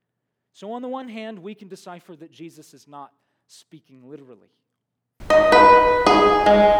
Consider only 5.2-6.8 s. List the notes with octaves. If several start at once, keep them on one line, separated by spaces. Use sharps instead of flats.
D#5
B4
G#4
G#3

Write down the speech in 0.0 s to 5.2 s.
So, on the one hand, we can decipher that Jesus is not speaking literally.